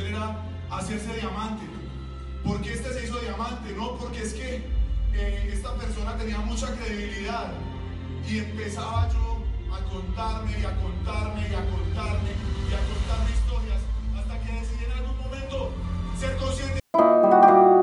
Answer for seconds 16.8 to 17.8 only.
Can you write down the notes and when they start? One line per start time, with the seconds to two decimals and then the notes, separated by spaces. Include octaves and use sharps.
16.94 A#2 D#4 E4
17.23 G3
17.31 F#4
17.43 G4
17.48 A#2 F#4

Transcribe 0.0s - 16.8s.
de era hacerse diamante. ¿Por qué este se hizo diamante? No, porque es que eh, esta persona tenía mucha credibilidad y empezaba yo a contarme y a contarme y a contarme y a contarme historias hasta que decidí en algún momento ser consciente